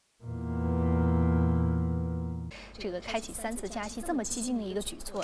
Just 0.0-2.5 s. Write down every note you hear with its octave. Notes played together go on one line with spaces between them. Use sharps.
E2 A#2